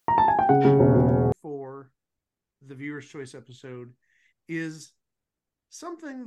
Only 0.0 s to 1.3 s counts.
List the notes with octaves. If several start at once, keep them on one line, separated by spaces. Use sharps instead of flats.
A#5
A5
G#5
G5
C#3 F#5
C#3
E1
E1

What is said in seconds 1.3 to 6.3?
for the viewer's choice episode is something